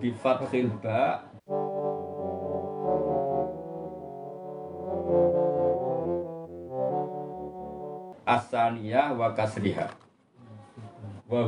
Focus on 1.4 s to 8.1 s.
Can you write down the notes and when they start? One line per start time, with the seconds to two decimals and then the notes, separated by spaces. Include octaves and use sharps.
1.49 D3 G3
1.72 D3
1.83 G3
1.94 F#2
2.17 F#2 G3
2.39 D3
2.50 G3
2.62 D3
2.84 D#2 F#3
3.06 C#3 F#3
3.29 D#2 F#3
3.51 E3
3.74 D#2
3.96 C#3
4.19 D3
4.41 D3
4.63 F2
4.86 F2 G3
5.08 D3 F3
5.31 D3 F3
5.53 F2 F3
5.70 F#3
5.76 C3
5.87 E3
5.98 F2
6.04 F3
6.21 E3
6.43 F2
6.66 C3
6.78 G3
6.88 D3 F#3
7.11 D3
7.33 D2
7.56 D2
7.78 D3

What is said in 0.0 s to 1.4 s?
bi fathil ba